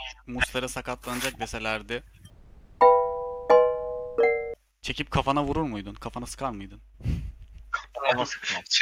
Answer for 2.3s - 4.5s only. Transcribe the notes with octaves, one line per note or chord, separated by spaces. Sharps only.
B4 E5 G5 B5
B4 D#5 G#5 C6
A#4 D5 F#5